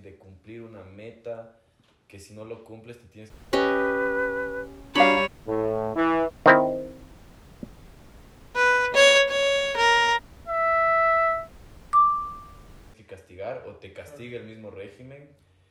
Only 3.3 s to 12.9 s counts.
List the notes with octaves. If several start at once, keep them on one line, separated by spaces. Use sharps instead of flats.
C#4 G4 B4 D#5
G3 D4 F#4 C#5 F5 A#5 B5
A2
E3
D#3 C4 E4
B4
C#5
C#5
A#4
E5
D6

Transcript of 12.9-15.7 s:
que castigar o te castiga el mismo régimen.